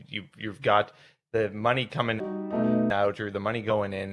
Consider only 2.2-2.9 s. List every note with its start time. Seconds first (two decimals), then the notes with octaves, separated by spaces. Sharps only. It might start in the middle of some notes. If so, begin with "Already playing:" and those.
Already playing: G3 D#4 F#4
2.51 B2 A3 D#4